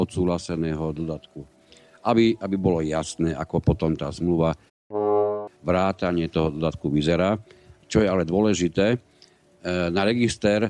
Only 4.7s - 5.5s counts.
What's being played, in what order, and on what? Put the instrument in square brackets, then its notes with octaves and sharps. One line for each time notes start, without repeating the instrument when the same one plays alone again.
[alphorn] G#2